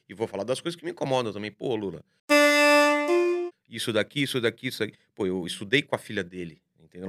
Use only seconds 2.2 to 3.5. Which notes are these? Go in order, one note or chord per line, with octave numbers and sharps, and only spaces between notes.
D4
F4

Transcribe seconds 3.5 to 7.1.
isso daqui, isso daqui, isso daqui. Pô, eu estudei com a filha dele, entendeu?